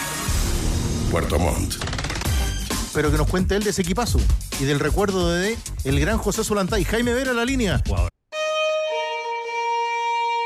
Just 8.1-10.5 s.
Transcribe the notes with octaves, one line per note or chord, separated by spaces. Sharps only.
D#5
A#4
A#4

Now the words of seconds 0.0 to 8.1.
Puerto Montt. Pero que nos cuente él de ese equipazo y del recuerdo de el gran José Solantay. Jaime Vera la línea.